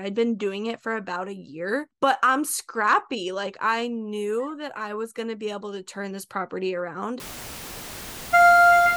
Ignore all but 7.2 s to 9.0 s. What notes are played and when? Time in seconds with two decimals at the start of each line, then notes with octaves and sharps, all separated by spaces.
8.33 F5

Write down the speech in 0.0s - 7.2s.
I'd been doing it for about a year, but I'm scrappy. Like I knew that I was going to be able to turn this property around